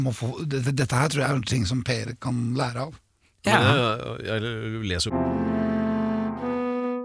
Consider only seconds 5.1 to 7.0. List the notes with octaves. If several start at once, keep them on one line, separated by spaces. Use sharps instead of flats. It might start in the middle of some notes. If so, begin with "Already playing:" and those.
Already playing: E2 C3 F3 C4 E4
A3
B3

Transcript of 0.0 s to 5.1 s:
må få, dette, dette her tror jeg er ting som Per kan lære av. Ja. Jeg, jeg leser